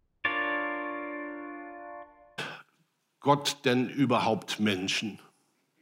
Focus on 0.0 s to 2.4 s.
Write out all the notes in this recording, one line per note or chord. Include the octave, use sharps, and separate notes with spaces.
D4 F4 A#4 C#5 D5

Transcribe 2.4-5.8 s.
Gott denn überhaupt Menschen?